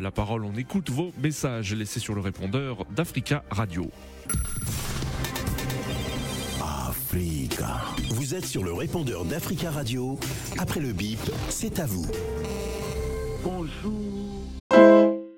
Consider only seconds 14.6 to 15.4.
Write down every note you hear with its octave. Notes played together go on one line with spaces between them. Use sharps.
G#3 E4 C5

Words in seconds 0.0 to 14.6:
la parole, on écoute vos messages laissés sur le répondeur d'Africa Radio. Africa. Vous êtes sur le répondeur d'Africa Radio. Après le bip, c'est à vous. Bonjour,